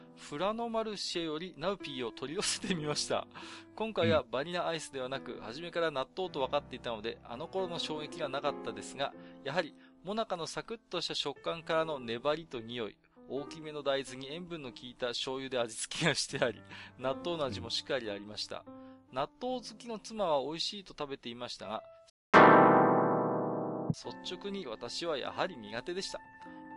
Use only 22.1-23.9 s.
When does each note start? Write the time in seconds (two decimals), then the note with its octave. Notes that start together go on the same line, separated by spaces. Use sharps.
22.34 B2 D#3 E3 G3 A3 C4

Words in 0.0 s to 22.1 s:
フラノマルシェよりナウピーを取り寄せてみました。今回はバニラアイスではなく、初めから納豆と分かっていたので、あの頃の衝撃がなかったですが、やはり、モナカのサクッとした食感からの粘りと匂い、大きめの大豆に塩分の効いた醤油で味付けがしてあり、納豆の味もしっかりありました。納豆好きの妻は美味しいと食べていましたが、